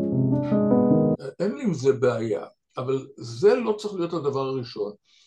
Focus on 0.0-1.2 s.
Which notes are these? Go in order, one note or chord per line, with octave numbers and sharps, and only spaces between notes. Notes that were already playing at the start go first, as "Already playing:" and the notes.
Already playing: F3 G#3 C#4
C3
D4
G#3
B3
D#3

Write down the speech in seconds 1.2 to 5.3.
אין לי עם זה בעיה, אבל זה לא צריך להיות הדבר הראשון.